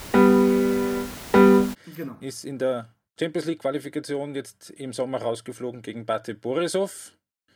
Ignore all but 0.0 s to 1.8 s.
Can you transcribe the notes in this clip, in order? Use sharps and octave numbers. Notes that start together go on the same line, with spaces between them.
G3 B3
G3 B3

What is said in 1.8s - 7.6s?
Genau. Ist in der Champions League Qualifikation jetzt im Sommer rausgeflogen gegen Bate Borisov.